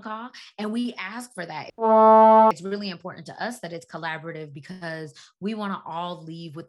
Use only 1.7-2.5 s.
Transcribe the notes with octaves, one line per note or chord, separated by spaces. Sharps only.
A3